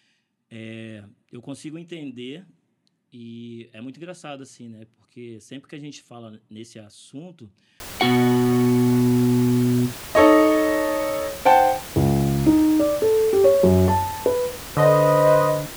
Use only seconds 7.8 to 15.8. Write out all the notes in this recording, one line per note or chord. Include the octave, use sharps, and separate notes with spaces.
B2 F#4 F#5
D#4 A4 C#5 D#5
C5 F#5 G5 A5
C#2
D#4
D5
A4
G4
C#5
F#2
A5
B4
D3 B4 C5 D#5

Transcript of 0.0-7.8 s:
é, eu consigo entender e é muito engraçado assim, né? Porque sempre que a gente fala nesse assunto,